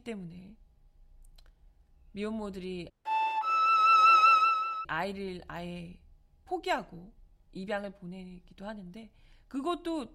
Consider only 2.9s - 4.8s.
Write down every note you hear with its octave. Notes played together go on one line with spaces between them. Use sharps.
A5
E6